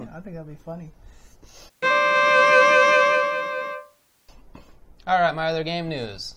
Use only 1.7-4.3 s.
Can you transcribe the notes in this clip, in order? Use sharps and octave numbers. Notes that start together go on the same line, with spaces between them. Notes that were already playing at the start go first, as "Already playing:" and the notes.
C5 D5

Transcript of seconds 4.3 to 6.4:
All right, my other game news.